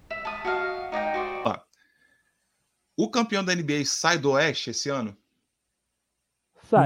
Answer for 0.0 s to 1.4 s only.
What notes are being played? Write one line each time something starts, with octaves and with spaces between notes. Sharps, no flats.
E5
A5 D#6
F#4 D#5 F5
D#4 D5 D#5 G5
F#4 C5 D5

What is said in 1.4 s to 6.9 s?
lá. O campeão da NBA sai do Oeste esse ano? Sai.